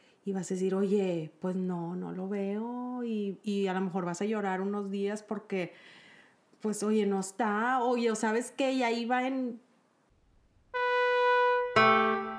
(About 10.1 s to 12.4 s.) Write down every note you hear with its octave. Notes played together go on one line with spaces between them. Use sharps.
B4
A3 G4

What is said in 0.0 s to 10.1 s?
y vas a decir, oye, pues no, no lo veo y, y a lo mejor vas a llorar unos días porque, pues, oye, no está, oye, ¿sabes qué? Y ahí va en